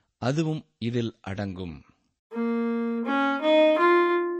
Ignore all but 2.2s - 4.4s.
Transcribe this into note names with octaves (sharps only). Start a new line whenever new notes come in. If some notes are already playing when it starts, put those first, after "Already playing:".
A#3
C#4
D#4
F4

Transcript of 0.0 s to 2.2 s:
அதுவும் இதில் அடங்கும்.